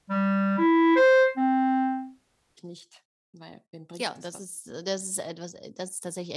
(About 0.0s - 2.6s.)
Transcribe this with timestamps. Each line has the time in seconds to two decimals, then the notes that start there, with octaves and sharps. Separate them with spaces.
0.10 G3
0.58 E4
0.96 C5
1.37 C4